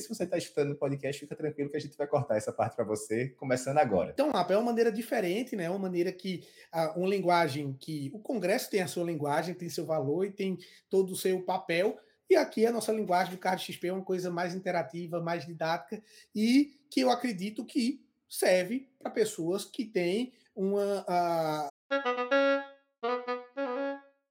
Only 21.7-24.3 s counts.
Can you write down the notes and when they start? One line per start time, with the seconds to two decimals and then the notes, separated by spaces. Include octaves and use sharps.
21.91 C#4
22.05 B3
22.17 B3
22.31 C#4
23.03 A#3
23.08 B3
23.27 B3
23.57 C#4
23.66 B3
23.76 C#4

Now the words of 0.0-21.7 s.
Se você está escutando o podcast, fica tranquilo que a gente vai cortar essa parte para você, começando agora. Então, é uma maneira diferente, né? Uma maneira que. uma linguagem que. O Congresso tem a sua linguagem, tem seu valor e tem todo o seu papel. E aqui a nossa linguagem do Card XP é uma coisa mais interativa, mais didática e que eu acredito que serve para pessoas que têm uma,